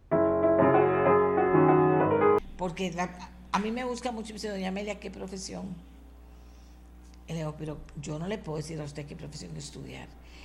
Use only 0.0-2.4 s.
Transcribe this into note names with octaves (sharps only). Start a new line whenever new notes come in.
F#1 E4
E4
F#2 C#3
F#4
F#2 G#4
F#4
D#3 F#3 C#4
F#4
G#1 B4
A#4
G#4